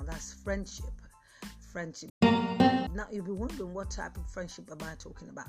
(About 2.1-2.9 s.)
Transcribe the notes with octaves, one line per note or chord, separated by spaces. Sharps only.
A#3
C4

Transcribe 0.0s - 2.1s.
That's friendship friendship.